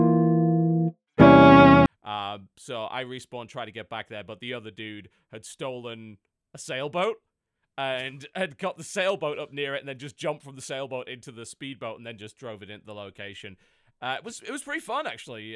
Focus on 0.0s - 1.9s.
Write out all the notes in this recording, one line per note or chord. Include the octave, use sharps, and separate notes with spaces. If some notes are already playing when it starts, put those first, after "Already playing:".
Already playing: E3 A#3 F4
E2 C3 G3 A#3 C#4 E4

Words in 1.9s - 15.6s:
Um, so I respawned, tried to get back there. But the other dude had stolen a sailboat. and had got the sailboat up near it, and then just jumped from the sailboat into the speedboat, and then just drove it into the location. Uh, it was it was pretty fun actually.